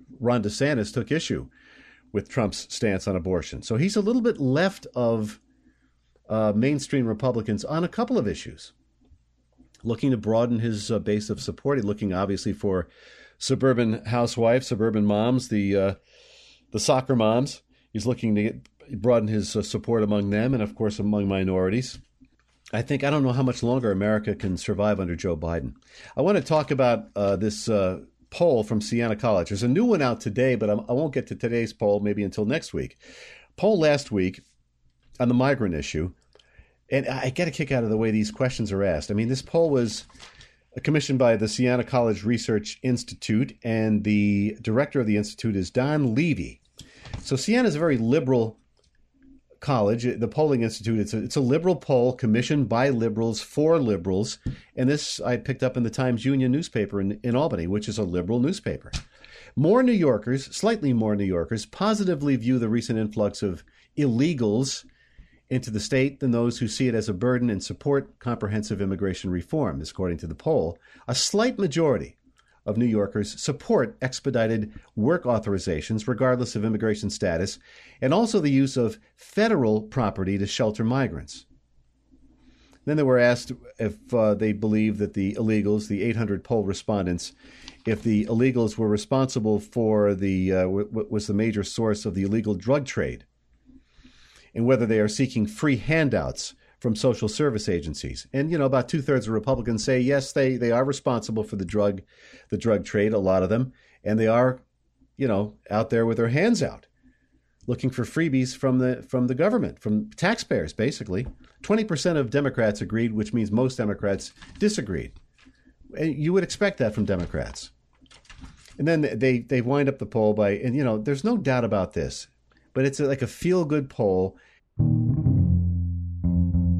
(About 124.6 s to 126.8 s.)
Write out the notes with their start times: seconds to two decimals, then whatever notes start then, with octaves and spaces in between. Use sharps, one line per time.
124.79 A#2 D#3
125.09 C3
125.17 D#3
125.25 G2 C3
125.37 F2
126.24 F2
126.54 F2